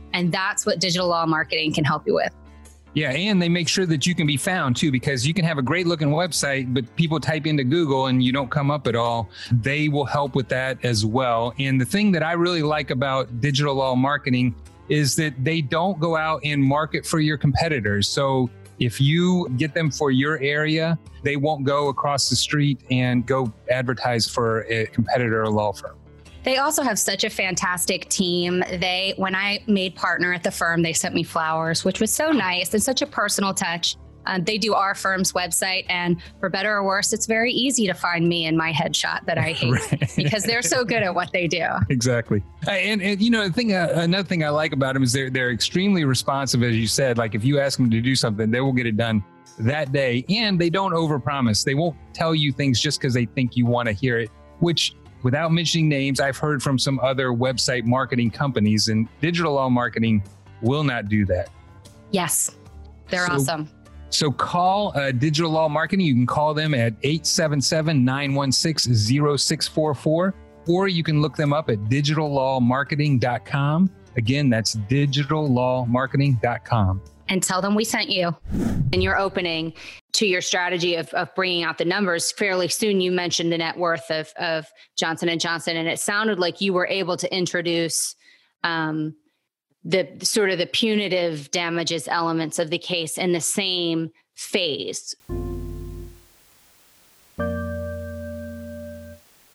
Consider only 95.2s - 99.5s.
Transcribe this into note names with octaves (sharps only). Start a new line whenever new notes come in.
G1 F2 F4
F2 A#3 D5 G6